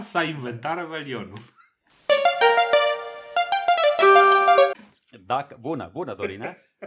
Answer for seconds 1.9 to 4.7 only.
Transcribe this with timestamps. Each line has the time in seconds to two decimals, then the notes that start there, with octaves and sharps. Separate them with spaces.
2.10 C#5 D5
2.25 F5
2.41 A#4 G5
2.57 F5
2.73 D5
3.36 F5
3.52 G5
3.68 F5
3.78 E5
3.84 D5
3.99 G4 E5
4.16 F5
4.32 G5
4.48 F5
4.58 C#5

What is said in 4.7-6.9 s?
Dacă, bună, bună, Dorine.